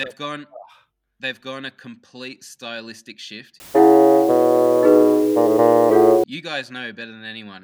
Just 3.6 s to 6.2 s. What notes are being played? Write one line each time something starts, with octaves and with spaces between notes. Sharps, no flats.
C#3 E4 G#4 C#5 F#5
B2
D#4 G#4 B4
A#2
A2
A#2
A2 F4 G#4 C#5 F#5